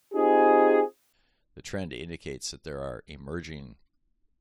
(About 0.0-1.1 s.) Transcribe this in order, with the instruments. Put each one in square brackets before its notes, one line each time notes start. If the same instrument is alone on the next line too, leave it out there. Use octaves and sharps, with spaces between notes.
[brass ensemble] C4 D#4 F4 G4 G#4